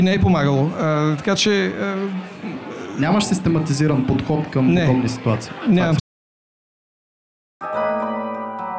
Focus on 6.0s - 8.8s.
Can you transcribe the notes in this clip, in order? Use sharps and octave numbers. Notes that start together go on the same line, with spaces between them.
G4 A4 D#5 G#5
A2 A#3 B4 B5
D5 B5
G4
F#3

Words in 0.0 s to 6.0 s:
не е помагало. Така че... Нямаш систематизиран подход към не, подобни ситуации? Нямам